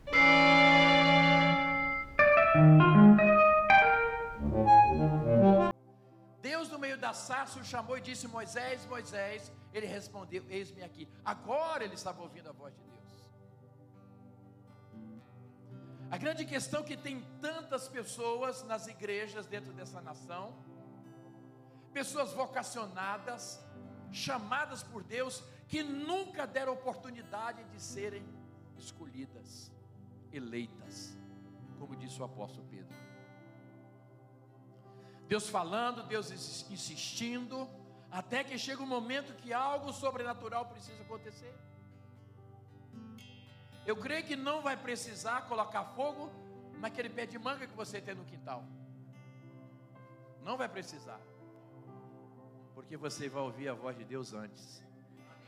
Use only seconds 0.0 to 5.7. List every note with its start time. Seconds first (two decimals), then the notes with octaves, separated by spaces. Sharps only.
0.13 E3 C#4 B4 D5 E6 C7
2.19 D5
2.37 E5
2.55 D#3
2.80 F4
2.95 G#3
3.19 D#5
3.70 G5
3.82 A#4
4.36 D2
4.48 A2
4.66 G#5
4.83 D#2
4.94 D#3
5.06 D#3
5.20 A#2
5.39 G3
5.57 F4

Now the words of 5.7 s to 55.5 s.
Deus, no meio da sarça, o chamou e disse: Moisés, Moisés. Ele respondeu: Eis-me aqui. Agora ele estava ouvindo a voz de Deus. A grande questão que tem tantas pessoas nas igrejas dentro dessa nação pessoas vocacionadas, chamadas por Deus, que nunca deram oportunidade de serem escolhidas, eleitas, como disse o apóstolo Pedro. Deus falando, Deus insistindo, até que chega um momento que algo sobrenatural precisa acontecer. Eu creio que não vai precisar colocar fogo naquele pé de manga que você tem no quintal. Não vai precisar. Porque você vai ouvir a voz de Deus antes